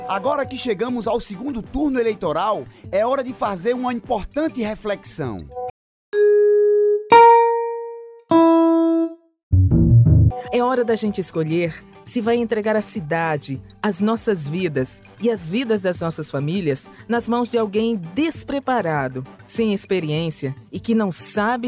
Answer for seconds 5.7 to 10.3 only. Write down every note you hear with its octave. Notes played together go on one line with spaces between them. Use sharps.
G#4
A#4 A#5
E4
F#2
D1 G1 E3 A#3
A#2
E2 A2 C3 D#3